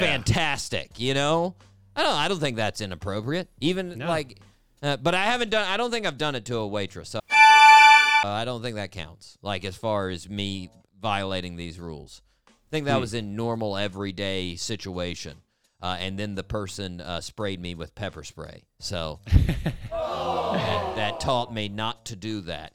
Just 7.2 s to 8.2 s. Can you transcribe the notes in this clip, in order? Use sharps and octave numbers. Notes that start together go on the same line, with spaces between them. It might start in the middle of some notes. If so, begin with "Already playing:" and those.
A5 D6 F#6 D7